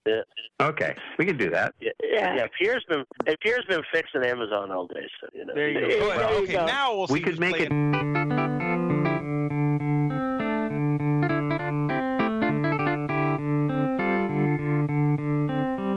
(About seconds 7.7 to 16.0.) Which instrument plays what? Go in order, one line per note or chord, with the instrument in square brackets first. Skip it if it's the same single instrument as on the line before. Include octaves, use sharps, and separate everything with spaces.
[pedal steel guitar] D3
G4 B4
D3
F4 A4
B3
E4 G4
F3 F4 A4
D3
E4 G4
D3
D3
D3
C4
A3 D4
D3
D3
F4
D3 E4
E4
D3 D4 F4
C4 E4 G4
A3 E4 G4
D4 F4
D3
E4
A4
D3 G4
D4 F4
D3 E4 G4
D3
C4
G3 F4 A4
D3
D3
D3
D3
C4
G3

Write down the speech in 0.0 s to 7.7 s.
Yeah. Okay, we can do that. Yeah, yeah. Pierre's been Pierre's been fixing Amazon all day, so you know. There you go. Well, okay, now we'll see we could make playing.